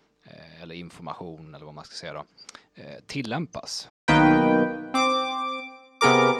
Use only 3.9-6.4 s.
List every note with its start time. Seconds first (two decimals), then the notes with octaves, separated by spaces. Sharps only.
4.08 B1 B2 D#3 A#3 B4 G5
4.94 C4 D6
6.01 C3 B3 G#4 A#4 D6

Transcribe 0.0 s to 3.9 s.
eh, eller information eller vad man ska säga då, eh, tillämpas.